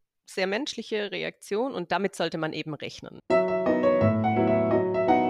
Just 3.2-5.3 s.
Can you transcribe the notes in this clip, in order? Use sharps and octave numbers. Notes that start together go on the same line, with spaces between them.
F#3 E5
E5
B3 D#4 D#5
C#5
A2 E5
F#5
F#3 B3 E4
E5
F#3 D#5
E5
B3 D#4 F#5